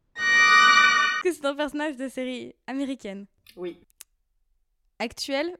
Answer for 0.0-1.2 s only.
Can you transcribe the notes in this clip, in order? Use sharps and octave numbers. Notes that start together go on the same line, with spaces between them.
D6 D#6 F#6 A#6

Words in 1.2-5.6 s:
que c'est un personnage de série américaine? Oui. Actuelle